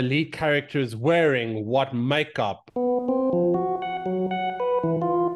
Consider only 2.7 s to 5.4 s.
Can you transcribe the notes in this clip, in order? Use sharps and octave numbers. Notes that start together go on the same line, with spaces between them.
B3
C4
F3
F#4
F#5
F#3
F#5
B4
E3
F4